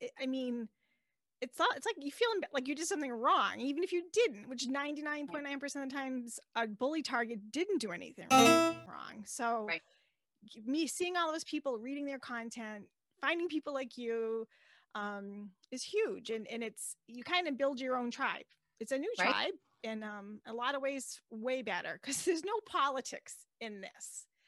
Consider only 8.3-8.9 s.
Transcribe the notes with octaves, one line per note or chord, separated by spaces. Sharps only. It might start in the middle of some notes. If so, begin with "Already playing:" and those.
C4
A#3
E4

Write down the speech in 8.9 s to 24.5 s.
wrong. So, Right. Me seeing all those people reading their content, finding people like you, um, is huge, and and it's you kind of build your own tribe. It's a new Right. tribe, in um, a lot of ways, way better because there's no politics in this